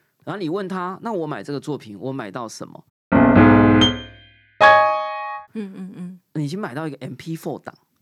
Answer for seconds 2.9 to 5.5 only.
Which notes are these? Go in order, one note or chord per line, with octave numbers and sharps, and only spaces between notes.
F#1 B1
B1 G#2
G7
D#5 G#5 C#6 G#6